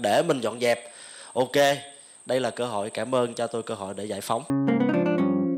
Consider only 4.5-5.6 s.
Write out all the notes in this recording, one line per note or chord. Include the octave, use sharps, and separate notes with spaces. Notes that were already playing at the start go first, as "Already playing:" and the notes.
Already playing: C#3
G#2 A#3
B3
D#4
F3 D4
D4
G2 C#4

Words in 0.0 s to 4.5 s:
để mình dọn dẹp ok đây là cơ hội cảm ơn cho tôi cơ hội để giải phóng.